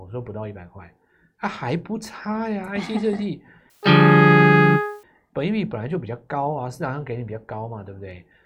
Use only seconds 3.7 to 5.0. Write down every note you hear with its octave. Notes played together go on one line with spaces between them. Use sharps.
D3 F3 G3 G#4